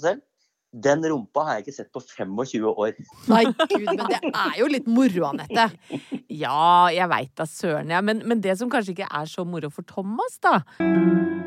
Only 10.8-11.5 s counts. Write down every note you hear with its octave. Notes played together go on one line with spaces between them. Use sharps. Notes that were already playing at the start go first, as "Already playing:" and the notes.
Already playing: F#2 E4
F3